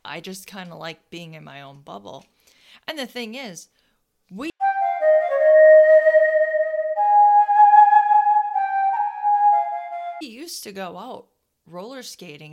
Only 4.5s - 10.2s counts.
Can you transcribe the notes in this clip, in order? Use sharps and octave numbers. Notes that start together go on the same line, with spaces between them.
G5
F5
D#5
F5
C#5
D#5
G#5
G5
A#5
G#5
G#5
F5
F5
F5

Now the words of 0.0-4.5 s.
I just kind of like being in my own bubble. And the thing is, we